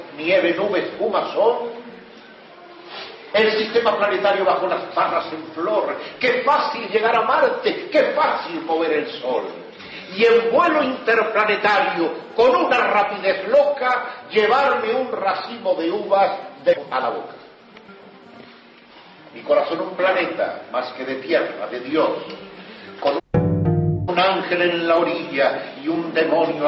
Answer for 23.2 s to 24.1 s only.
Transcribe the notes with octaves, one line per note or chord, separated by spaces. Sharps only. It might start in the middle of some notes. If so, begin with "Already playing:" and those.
A1 G2 D3 E3 F#3
D#3 F3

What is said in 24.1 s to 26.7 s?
un ángel en la orilla y un demonio